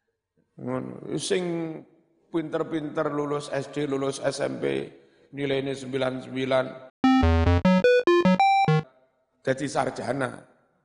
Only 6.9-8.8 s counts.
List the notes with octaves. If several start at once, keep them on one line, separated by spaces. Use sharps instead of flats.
C4
E2
F2
F#3
B4
F4
F#3
G5
D#3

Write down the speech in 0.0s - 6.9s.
Sing pinter-pinter lulus SD, lulus SMP, nilainya 99,